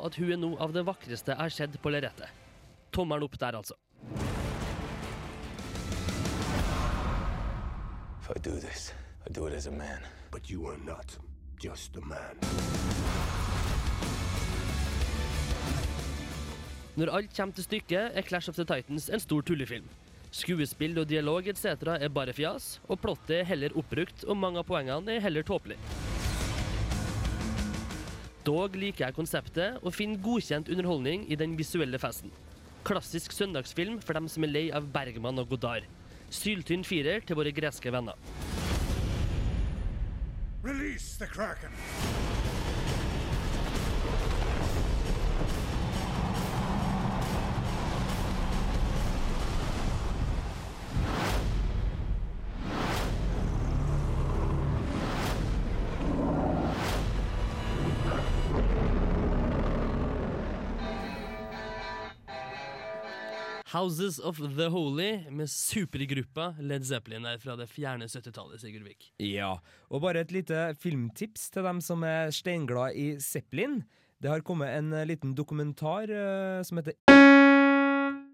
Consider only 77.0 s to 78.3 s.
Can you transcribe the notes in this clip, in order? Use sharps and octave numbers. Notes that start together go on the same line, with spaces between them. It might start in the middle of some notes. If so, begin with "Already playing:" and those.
C#4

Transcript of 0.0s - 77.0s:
at hun er noe av det vakreste jeg har sett på lerretet. Tommelen opp der, altså. If I do this, I do it as a man. But you are not just a man. Når alt kommer til stykket, er Clash of the Titans en stor tullefilm. Skuespill og dialog etc. er bare fjas, og plottet er heller oppbrukt, og mange av poengene er heller tåpelige. Dog liker jeg konseptet og finner godkjent underholdning i den visuelle festen. Klassisk søndagsfilm for dem som er lei av Bergman og Godard. Syltynn firer til våre greske venner. Release the Kraken! Houses of the Holy med supergruppa Led Zeppelin der fra det fjerne 70-tallet, Sigurd Vik. Ja, og bare et lite filmtips til dem som er steinglad i Zeppelin. Det har kommet en eh, liten dokumentar uh, som heter